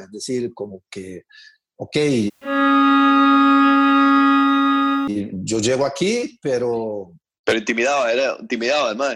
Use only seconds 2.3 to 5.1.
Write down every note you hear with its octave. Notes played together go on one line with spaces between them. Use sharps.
C#4 D#6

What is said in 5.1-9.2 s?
yo llego aquí, pero... Pero intimidaba, era intimidaba además.